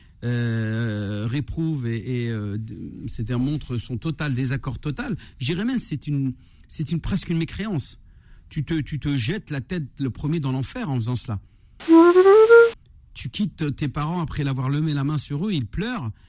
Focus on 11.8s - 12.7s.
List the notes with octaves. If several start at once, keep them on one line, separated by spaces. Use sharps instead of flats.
E4
F4
F#4
G4
A4
A#4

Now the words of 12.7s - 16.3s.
tu quittes tes parents après l'avoir levé la main sur eux, ils pleurent,